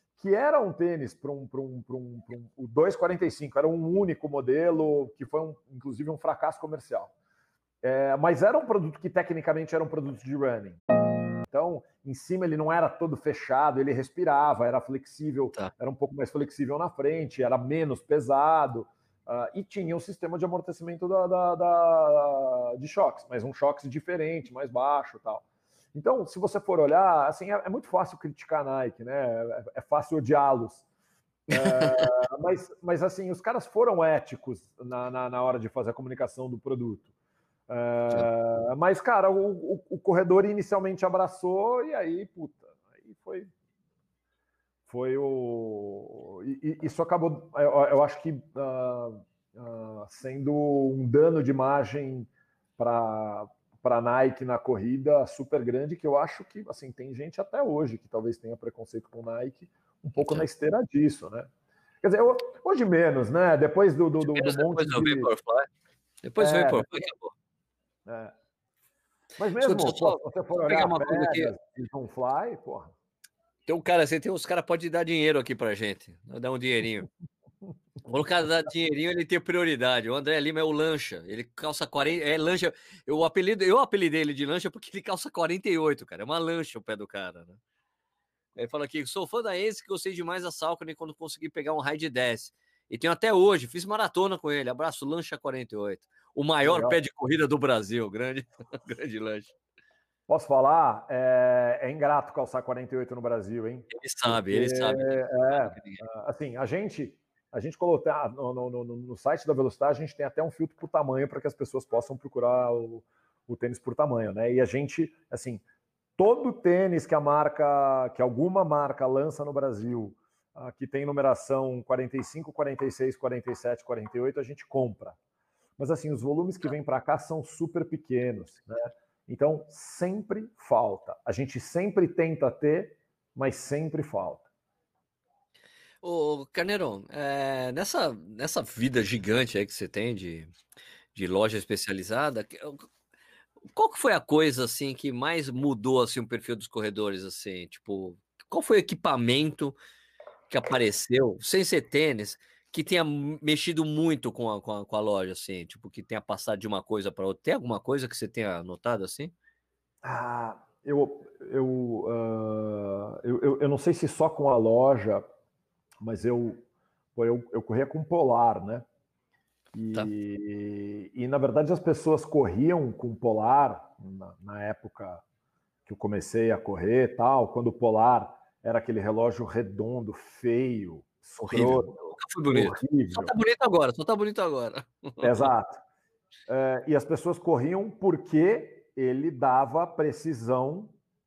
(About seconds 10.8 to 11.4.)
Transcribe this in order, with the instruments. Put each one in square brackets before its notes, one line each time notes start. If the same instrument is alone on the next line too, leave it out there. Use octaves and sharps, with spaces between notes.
[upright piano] A#2 F3 G#3 D#5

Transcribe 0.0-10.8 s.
Que era um tênis para um, um, um, um. O 245 era um único modelo, que foi, um, inclusive, um fracasso comercial. É, mas era um produto que tecnicamente era um produto de running.